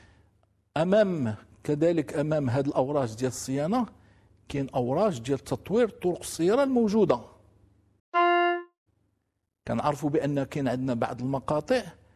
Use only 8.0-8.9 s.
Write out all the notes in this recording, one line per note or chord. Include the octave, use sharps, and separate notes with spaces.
F4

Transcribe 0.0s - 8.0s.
أمام كذلك أمام هاد الأوراج ديال الصيانة كاين أوراج ديال تطوير طرق السياره الموجودة.